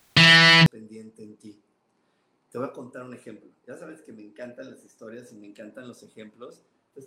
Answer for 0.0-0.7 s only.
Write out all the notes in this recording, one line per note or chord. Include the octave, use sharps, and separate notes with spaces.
E3